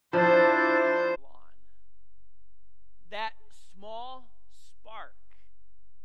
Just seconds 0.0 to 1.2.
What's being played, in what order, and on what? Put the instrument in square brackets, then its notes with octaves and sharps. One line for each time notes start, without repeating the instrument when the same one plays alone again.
[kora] F3 [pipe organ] D4 E4 A5 [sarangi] C5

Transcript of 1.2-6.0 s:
lawn. That small spark